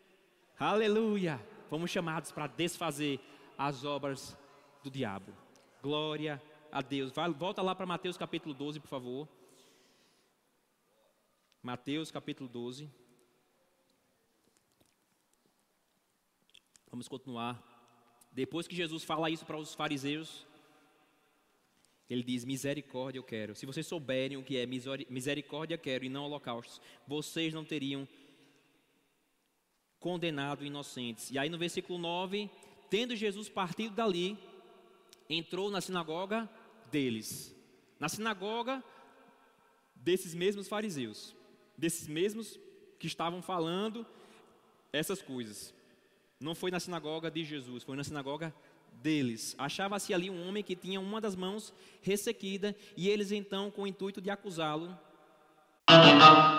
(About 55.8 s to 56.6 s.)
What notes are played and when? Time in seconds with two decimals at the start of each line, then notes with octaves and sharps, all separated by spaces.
55.90 E3
56.04 D3
56.21 D#3